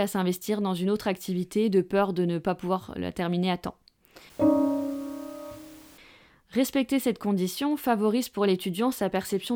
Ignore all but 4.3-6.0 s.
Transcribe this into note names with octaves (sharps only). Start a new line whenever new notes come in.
C#4 D#4 C#5 D5